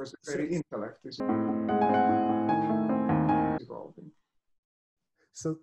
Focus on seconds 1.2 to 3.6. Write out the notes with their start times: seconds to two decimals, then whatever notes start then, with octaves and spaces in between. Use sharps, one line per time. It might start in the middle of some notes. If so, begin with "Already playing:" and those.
Already playing: G#3 C4
1.29 A2
1.48 A2
1.69 G#3 F#5
1.81 G#5
1.89 C4 F#5
2.09 A2
2.29 A2
2.49 D#3 G#5
2.69 A3
2.89 C4
3.09 D#2
3.29 D#3 G#5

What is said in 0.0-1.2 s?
because the very so, intellect is